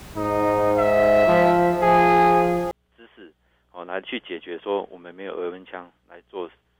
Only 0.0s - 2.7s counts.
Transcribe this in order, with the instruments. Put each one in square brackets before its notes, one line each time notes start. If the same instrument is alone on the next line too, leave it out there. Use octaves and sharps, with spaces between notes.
[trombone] G#2 [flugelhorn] D#4
[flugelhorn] E5
[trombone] F3
[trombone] F3 [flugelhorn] G#4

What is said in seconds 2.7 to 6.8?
知识哦，来去解决说我们没有额温枪来做。